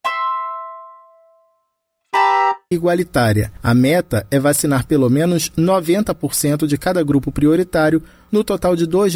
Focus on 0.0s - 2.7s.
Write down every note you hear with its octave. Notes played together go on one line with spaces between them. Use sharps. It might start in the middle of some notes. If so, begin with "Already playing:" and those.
E5 C6 E6
G4 B4 E5 A5 A#5